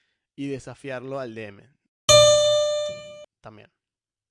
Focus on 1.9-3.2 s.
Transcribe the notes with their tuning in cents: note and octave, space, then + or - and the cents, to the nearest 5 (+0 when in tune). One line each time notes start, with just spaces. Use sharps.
D5 +25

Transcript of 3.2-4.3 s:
también.